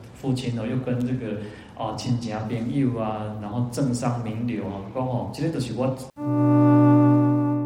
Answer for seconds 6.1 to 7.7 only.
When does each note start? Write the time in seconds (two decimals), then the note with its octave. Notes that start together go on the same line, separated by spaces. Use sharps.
6.21 B2 D4